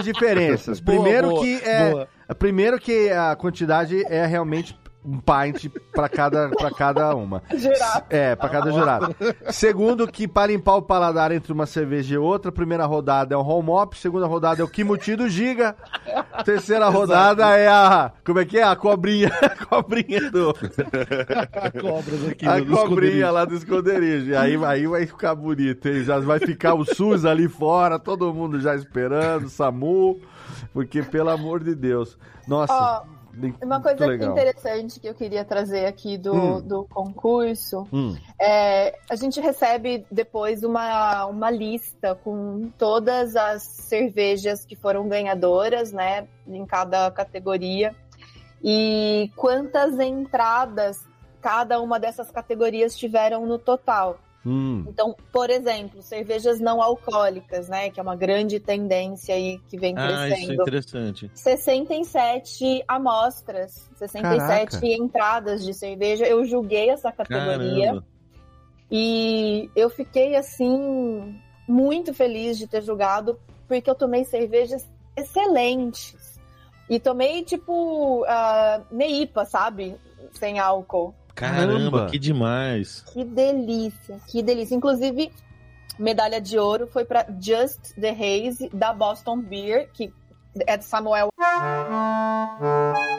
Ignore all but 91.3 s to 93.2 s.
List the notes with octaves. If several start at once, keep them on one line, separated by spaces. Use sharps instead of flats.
F4
D3
A3
D3
G#5